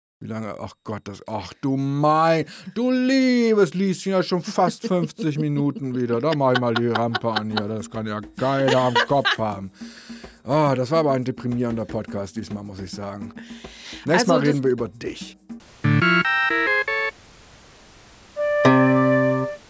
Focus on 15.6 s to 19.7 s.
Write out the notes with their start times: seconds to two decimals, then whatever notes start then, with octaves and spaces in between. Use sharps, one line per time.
15.84 A2 D3
16.02 F3 E4 C#6 F6
16.25 G5 A#5 E6
16.50 E4 A#4
16.67 G#4 C5
16.88 A4 C#5
18.37 D5
18.65 C3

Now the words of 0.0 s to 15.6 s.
Wie lange? Ach Gott, das. Ach du mein. Du liebes Lieschen, ja schon fast 50 Minuten wieder. Da mach ich mal die Rampe an hier. Das kann ja keiner am Kopf haben. Oh, das war aber ein deprimierender Podcast diesmal, muss ich sagen. Nächstes Also Mal reden wir über dich.